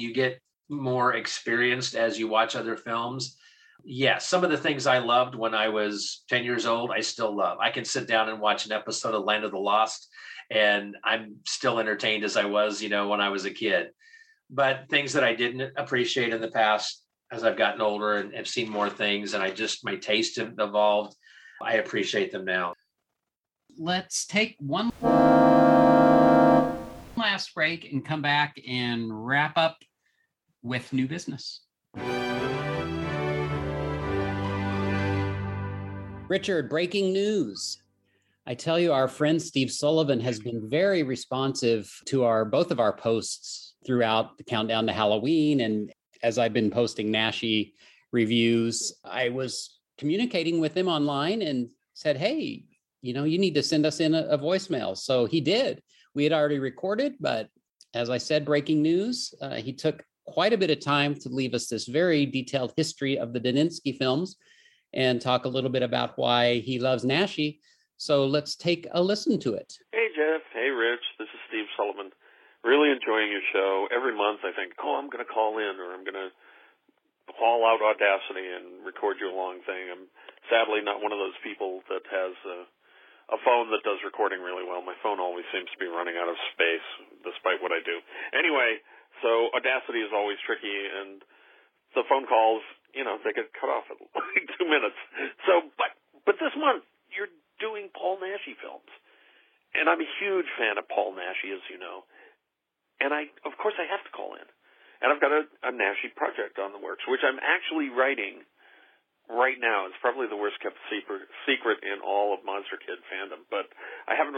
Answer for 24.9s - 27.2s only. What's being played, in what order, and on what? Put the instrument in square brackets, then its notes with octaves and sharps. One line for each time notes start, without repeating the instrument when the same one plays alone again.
[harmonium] D#3 E3 A#3 C4